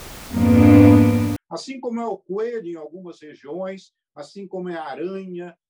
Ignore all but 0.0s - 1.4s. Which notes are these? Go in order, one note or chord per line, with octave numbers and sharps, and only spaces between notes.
F2 G#2 A#3 B3 D4